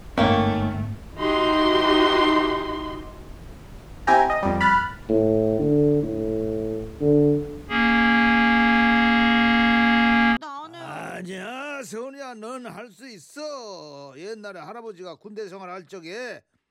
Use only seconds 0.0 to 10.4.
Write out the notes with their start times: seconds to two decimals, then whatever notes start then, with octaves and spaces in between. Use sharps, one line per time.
0.18 G1 G#2 D#3 A3 A#3 C4 C#4
1.18 E3 D#4 F#4 G4 C6
4.07 C4 E4 G4 G5 G#5 A#5
4.30 D#5
4.43 F2 G3
4.61 B5 F6 F#6 A6
5.09 A2
5.59 D3
6.02 A2
7.01 D3
7.69 A#3 C#4 G#4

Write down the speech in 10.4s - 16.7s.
나는 아니야, 선우야, 넌 할 수 있어. 옛날에 할아버지가 군대 생활할 적에